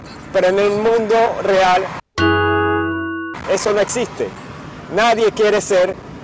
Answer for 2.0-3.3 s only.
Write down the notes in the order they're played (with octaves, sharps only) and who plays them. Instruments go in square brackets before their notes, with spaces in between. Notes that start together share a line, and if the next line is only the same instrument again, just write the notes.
[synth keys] F#2 E4 [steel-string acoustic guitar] E3 [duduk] G#4 [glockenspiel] C#6 F#6 F7